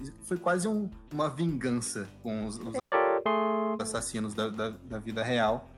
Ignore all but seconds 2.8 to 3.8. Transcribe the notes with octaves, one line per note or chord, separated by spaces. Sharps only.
F4 G4 A4 A#4 C#5 D5
A3 G#4 C6